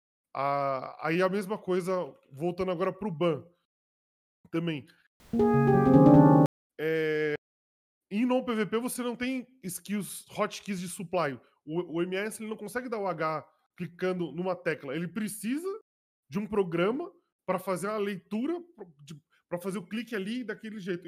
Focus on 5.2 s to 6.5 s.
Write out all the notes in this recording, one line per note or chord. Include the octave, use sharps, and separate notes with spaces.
A#3
G#4
C#3
G4
F#3
C4
D#3 C#4
D4
D#3 C#4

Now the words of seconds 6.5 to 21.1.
É, em non PVP você não tem skills, hotkeys de supply. O, o MS ele não consegue dar o H clicando numa tecla. Ele precisa de um programa para fazer a leitura, para fazer o clique ali daquele jeito.